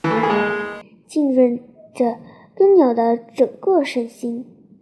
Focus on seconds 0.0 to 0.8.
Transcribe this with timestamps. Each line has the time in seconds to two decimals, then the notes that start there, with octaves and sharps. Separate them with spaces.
0.04 E3
0.11 A3
0.17 A#3
0.23 G#4
0.30 G#3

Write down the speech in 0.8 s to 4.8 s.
浸润着根鸟的整个身心，